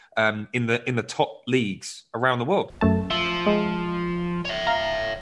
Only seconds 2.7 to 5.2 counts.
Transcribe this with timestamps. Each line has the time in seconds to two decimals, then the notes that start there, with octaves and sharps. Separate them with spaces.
2.81 F#2 A3 A5
3.10 F3 E5
3.46 G#3
4.45 C#5 E5
4.67 F5 A#5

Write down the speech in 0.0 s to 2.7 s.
um, in the in the top leagues around the world.